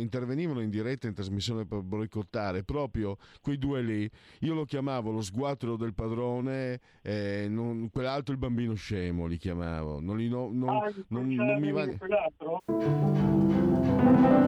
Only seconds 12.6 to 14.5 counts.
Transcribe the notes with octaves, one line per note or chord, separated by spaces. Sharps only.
A3 E4
D3
G3
C2
G1
F2
C3
G1
B3
E3 C4
B3
C4
D4